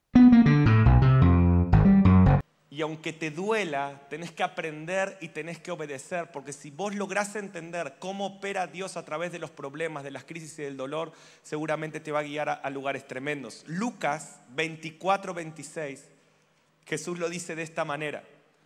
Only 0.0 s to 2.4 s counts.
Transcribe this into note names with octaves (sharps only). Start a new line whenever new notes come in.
B3
A#3
D3
A2
B1
C3
F2
G#1
G3
F#2
F#1